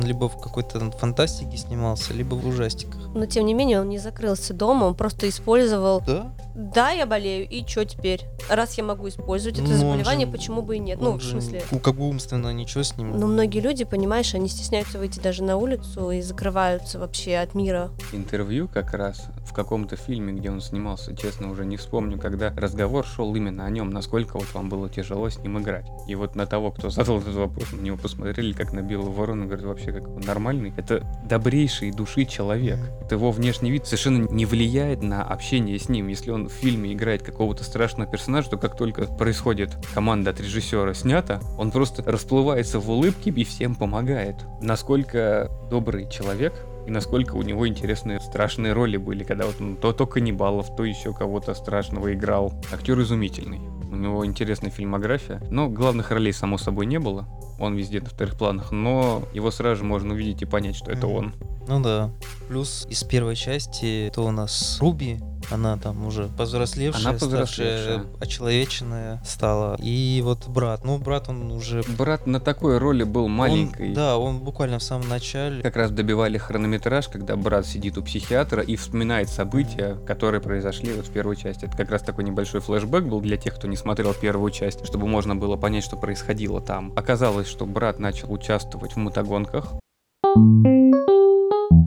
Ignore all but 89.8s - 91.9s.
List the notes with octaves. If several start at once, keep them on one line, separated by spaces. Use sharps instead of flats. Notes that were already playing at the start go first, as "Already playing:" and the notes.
G4
A2
C4
C#5
G4
G#4
E2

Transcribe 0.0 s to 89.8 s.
он либо в какой-то фантастике снимался, либо в ужастиках. Но тем не менее он не закрылся дома, он просто использовал Да? Да, я болею, и что теперь? Раз я могу использовать это Ну, заболевание, же- почему бы и нет? Ну, в смысле, У как бы умственно ничего с ним. но многие люди, понимаешь, они стесняются выйти даже на улицу и закрываются вообще от мира. интервью как раз в каком-то фильме, где он снимался, честно уже не вспомню, когда разговор шел именно о нем, насколько вот вам было тяжело с ним играть. И вот на того, кто задал этот вопрос, на него посмотрели как на белого ворона, говорят, вообще как он нормальный. Это добрейший души человек. Вот его внешний вид совершенно не влияет на общение с ним. Если он в фильме играет какого-то страшного персонажа, то как только происходит команда от режиссера снята, он просто расплывается в улыбке и всем помогает. Насколько добрый человек, и насколько у него интересные страшные роли были, когда вот он то, то каннибалов, то еще кого-то страшного играл. Актер изумительный. У него интересная фильмография, но главных ролей, само собой, не было. Он везде на вторых планах, но его сразу же можно увидеть и понять, что это Мгм. он. Ну да. Плюс из первой части то у нас Руби, она там уже повзрослевшая, Она повзрослевшая. ставшая, очеловеченная стала. И вот брат, ну брат он уже... Брат на такой роли был маленький. Он- да, он буквально в самом начале. Как раз добивали хронометраж, когда брат сидит у психиатра и вспоминает события, которые произошли вот в первой части. Это как раз такой небольшой флешбэк был для тех, кто не смотрел первую часть, чтобы можно было понять, что происходило там. Оказалось, что брат начал участвовать в мотогонках.